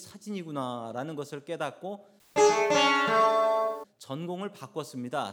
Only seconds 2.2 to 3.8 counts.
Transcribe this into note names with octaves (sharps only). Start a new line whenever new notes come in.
D4 G#4
A3
C#4 D4
A3